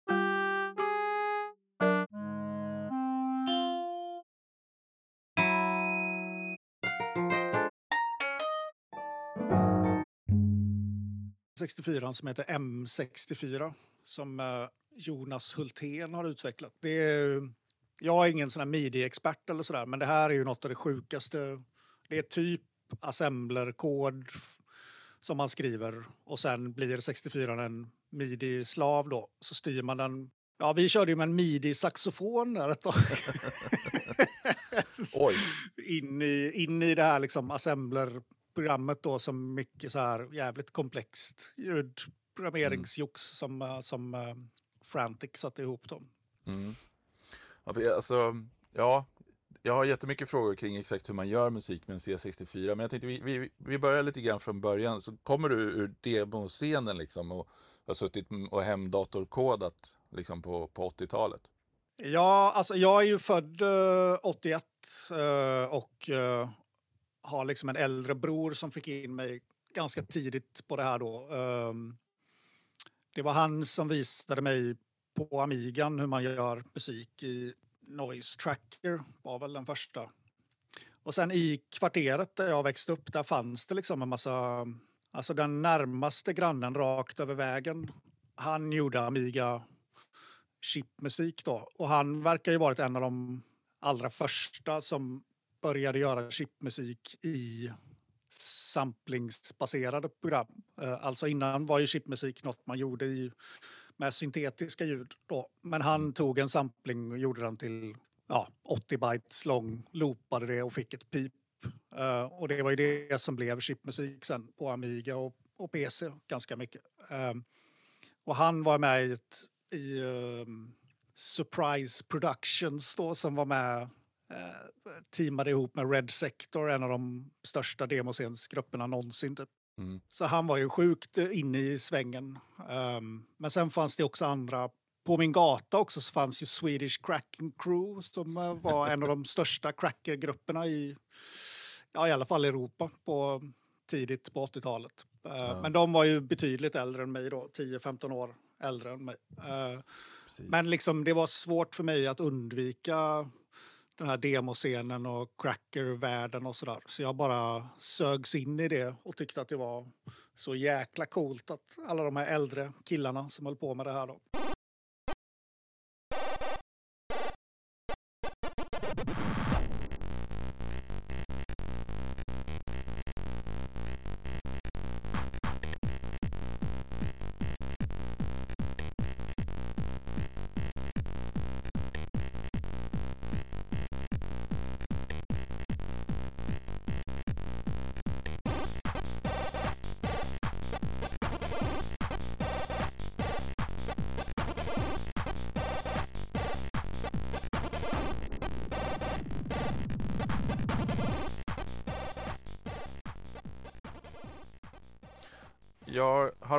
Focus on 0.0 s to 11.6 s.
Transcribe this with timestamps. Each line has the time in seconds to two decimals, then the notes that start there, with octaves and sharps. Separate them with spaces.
0.09 G3 F4 G4
0.78 G4 G#4 D6
1.81 F#3 D4 A#4 D5
2.13 G#2 D3 G#3
2.91 C4
3.47 F4
5.37 F#3 E4 D#7
6.83 F5 F#5
7.00 A#4
7.15 F3
7.30 C5 D#5 G5
7.53 G#3 D4 A4
7.92 A#5
8.20 C#4
8.40 D#5
8.93 D5 A5
9.35 A3 B3 D4
9.49 G#1 F#2 G#3 F#4 A#5 D#6
9.83 G5 A5 A#5 C#7
10.29 G2 G#3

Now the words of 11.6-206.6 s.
64 som heter M64 som eh, Jonas Hultén har utvecklat. Det är, jag är ingen sån här midi-expert eller sådär, men det här är ju något av det sjukaste. Det är typ assemblerkod som man skriver och sen blir 64 en midi-slav då. Så styr man den. Ja, vi körde ju med en midi-saxofon där ett tag. Oj, in i, in i det här liksom assembler-programmet då som mycket så här jävligt komplext ljudprogrammeringsjox som, eh, som eh, Frantic satte ihop dem. Mm. Ja, för jag, alltså, ja, jag har jättemycket frågor kring exakt hur man gör musik med en C64, men jag tänkte vi, vi, vi börjar lite grann från början. Så kommer du ur demoscenen liksom och har suttit och hemdatorkodat liksom på, på 80-talet? Ja, alltså jag är ju född eh, 81 eh, och eh, har liksom en äldre bror som fick in mig ganska tidigt på det här då. Ehm, det var han som visade mig på Amigan hur man gör musik i Noise Tracker var väl den första. Och sen i kvarteret där jag växte upp, där fanns det liksom en massa... Alltså den närmaste grannen rakt över vägen, han gjorde Amiga chipmusik då. Och han verkar ju varit en av de allra första som började göra chipmusik i samplingsbaserade program. Eh, alltså innan var ju chipmusik något man gjorde i, med syntetiska ljud. Då. Men han tog en sampling och gjorde den till ja, 80 bytes lång, loopade det och fick ett pip. Eh, och det var ju det som blev chipmusik sen på Amiga och, och PC ganska mycket. Eh, och han var med i, ett, i ehm, Surprise Productions då som var med eh, teamade ihop med Red Sector, en av de största demoscensgrupperna någonsin. Typ. Mm. Så han var ju sjukt inne i svängen. Ehm, men sen fanns det också andra. På min gata också så fanns ju Swedish Cracking Crew som eh, var en av de största crackergrupperna i, ja, i alla fall Europa på tidigt på 80-talet. Eh, Men de var ju betydligt äldre än mig då, 10-15 år äldre än mig. Precis. men liksom, det var svårt för mig att undvika den här demoscenen och crackervärlden och sådär. Så jag bara sögs in i det och tyckte att det var så jäkla coolt att alla de här äldre killarna som höll på med det här då. Har